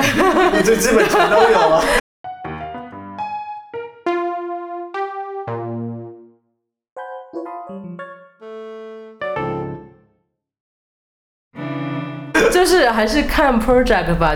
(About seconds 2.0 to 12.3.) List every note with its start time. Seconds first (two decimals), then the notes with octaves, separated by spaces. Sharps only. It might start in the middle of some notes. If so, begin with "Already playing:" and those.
2.24 F#5
2.45 D#2
2.61 F5
2.74 B3
2.92 G2
3.19 G#5
3.74 A#4
4.06 F4
4.94 G4
5.47 A#2
6.97 C5 F#5 G#5 B5 G6
7.33 E4 F4 B4 C#5
7.45 F5 A5 B5 C6 D#6
7.67 G3 C#5
7.84 F3
7.99 C#5 C#6 F6 G#6 A6
8.42 A3
9.22 F#3 D5
9.36 C#2 G#2 F3 C4 A4
11.57 C#3 E3 D4